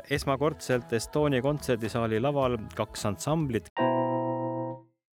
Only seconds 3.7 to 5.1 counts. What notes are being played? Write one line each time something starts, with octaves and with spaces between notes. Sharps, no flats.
B2 B3 E4 C5 G5 A#5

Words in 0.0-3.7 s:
esmakordselt Estonia kontserdisaali laval kaks ansamblit,